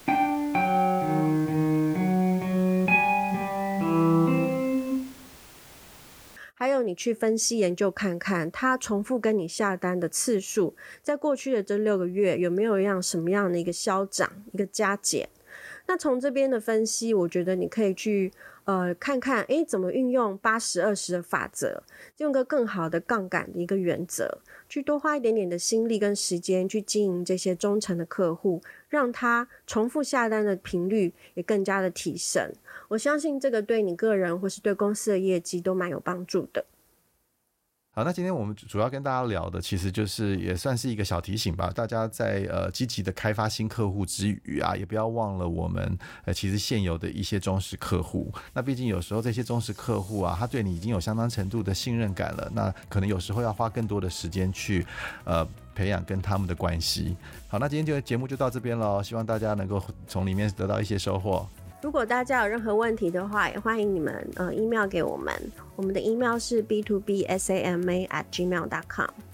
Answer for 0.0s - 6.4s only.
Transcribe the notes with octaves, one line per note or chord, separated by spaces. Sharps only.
D4 G5
F#3 G5
D#3
D#3
F#3
F#3
G3 G#5
G3
E3
C4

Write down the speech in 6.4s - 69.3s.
还有你去分析研究看看他重复跟你下单的次数，在过去的这六个月有没有一样什么样的一个消长、一个加减。那从这边的分析，我觉得你可以去。呃，看看诶，怎么运用八十二十的法则，用个更好的杠杆的一个原则，去多花一点点的心力跟时间去经营这些忠诚的客户，让他重复下单的频率也更加的提升。我相信这个对你个人或是对公司的业绩都蛮有帮助的。好，那今天我们主要跟大家聊的，其实就是也算是一个小提醒吧。大家在呃积极的开发新客户之余啊，也不要忘了我们呃其实现有的一些忠实客户。那毕竟有时候这些忠实客户啊，他对你已经有相当程度的信任感了，那可能有时候要花更多的时间去呃培养跟他们的关系。好，那今天就节目就到这边了，希望大家能够从里面得到一些收获。如果大家有任何问题的话，也欢迎你们呃 email 给我们，我们的 email 是 b to b s a m a at gmail dot com。